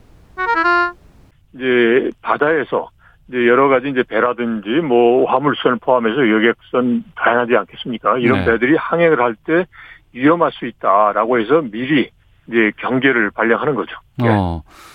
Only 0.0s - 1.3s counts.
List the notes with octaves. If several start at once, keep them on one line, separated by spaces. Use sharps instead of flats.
F#4
A#4
E4
F4